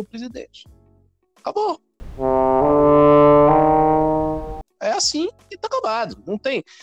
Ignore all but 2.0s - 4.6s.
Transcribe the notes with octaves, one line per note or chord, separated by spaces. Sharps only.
C3
D3
D#3